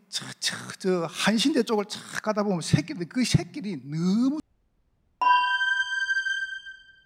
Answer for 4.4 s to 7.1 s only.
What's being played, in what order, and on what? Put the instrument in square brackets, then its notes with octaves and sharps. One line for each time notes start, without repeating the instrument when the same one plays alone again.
[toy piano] B5 [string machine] G6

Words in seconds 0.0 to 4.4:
저, 저, 저, 한신대 쪽을 착 가다 보면 새끼들, 그 새끼들이 너무